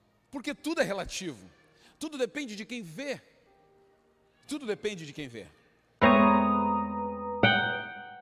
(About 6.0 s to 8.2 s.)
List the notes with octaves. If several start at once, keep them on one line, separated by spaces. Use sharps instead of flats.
E2 G#3 A3 C4 B4 C#5 A#5 D#6
F#5 G5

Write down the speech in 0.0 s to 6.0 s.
Porque tudo é relativo. Tudo depende de quem vê. Tudo depende de quem vê.